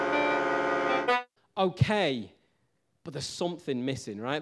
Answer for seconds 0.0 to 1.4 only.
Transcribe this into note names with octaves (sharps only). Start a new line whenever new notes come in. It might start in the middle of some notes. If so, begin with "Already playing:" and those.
Already playing: D2 C#3 F3
D4
C4
B3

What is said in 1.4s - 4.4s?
okay, but there's something missing, right?